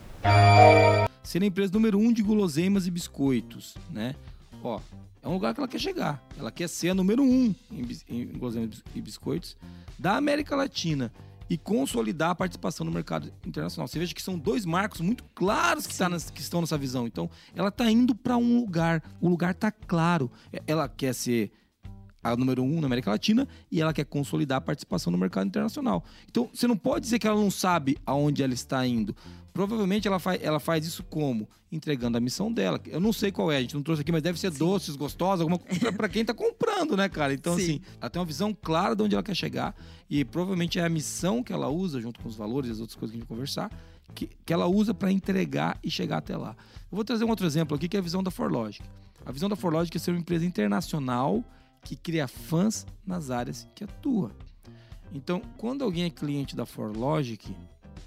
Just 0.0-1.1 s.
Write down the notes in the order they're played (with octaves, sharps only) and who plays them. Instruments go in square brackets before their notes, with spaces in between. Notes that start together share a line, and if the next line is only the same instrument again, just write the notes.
[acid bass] G#2 [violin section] D#4 D7 [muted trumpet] F5
[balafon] A#4 D#5 F#5 [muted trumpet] E5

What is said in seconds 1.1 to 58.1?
Ser a empresa número um de guloseimas e biscoitos, né? Ó, é um lugar que ela quer chegar. Ela quer ser a número um em, em guloseimas e biscoitos da América Latina e consolidar a participação no mercado internacional. Você veja que são dois marcos muito claros que, tá nas- que estão nessa visão. Então, ela está indo para um lugar. O lugar tá claro. É- Ela quer ser a número um na América Latina e ela quer consolidar a participação no mercado internacional. Então, você não pode dizer que ela não sabe aonde ela está indo. Provavelmente ela faz, ela faz isso como? Entregando a missão dela. Eu não sei qual é, a gente não trouxe aqui, mas deve ser doces, gostosos, alguma coisa para quem está comprando, né, cara? Então, Sim. assim, ela tem uma visão clara de onde ela quer chegar e provavelmente é a missão que ela usa, junto com os valores e as outras coisas que a gente vai conversar, que, que ela usa para entregar e chegar até lá. Eu vou trazer um outro exemplo aqui, que é a visão da ForLogic. A visão da ForLogic é ser uma empresa internacional que cria fãs nas áreas que atua. Então, quando alguém é cliente da ForLogic,